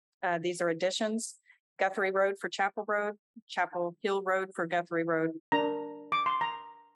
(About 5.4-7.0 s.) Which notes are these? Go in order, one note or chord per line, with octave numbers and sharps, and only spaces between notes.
D4 A#4 A#5
D6
C6
A#5